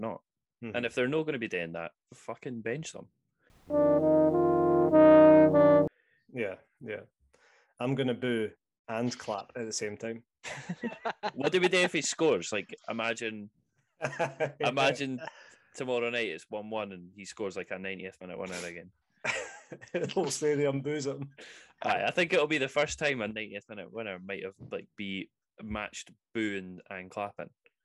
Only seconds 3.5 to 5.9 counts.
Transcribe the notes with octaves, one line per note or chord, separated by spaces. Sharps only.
F2 D#3 D4
D#4
F4
F#2 D#3 D#4
D4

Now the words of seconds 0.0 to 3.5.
not. Mm-hmm. And if they're not going to be doing that, fucking bench them.